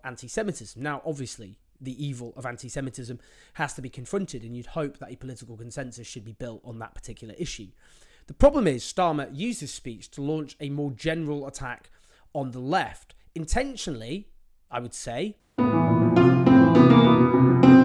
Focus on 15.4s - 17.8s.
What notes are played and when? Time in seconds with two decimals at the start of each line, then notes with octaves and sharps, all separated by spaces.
15.58 A2 B3
15.73 E3
15.87 A#2
16.02 F3
16.16 C3 F4
16.32 F3
16.46 A2 C4
16.61 E3
16.75 C3 B3
16.90 E3 A#3
17.04 B2 B3
17.19 B2
17.34 C3
17.49 F3
17.63 B2 C4